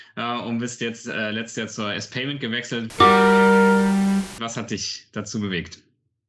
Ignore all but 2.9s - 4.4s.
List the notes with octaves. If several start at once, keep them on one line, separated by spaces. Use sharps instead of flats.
G3 F#4 A#4 D6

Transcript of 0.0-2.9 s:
äh, und bist jetzt äh, letztes Jahr zur S-Payment gewechselt.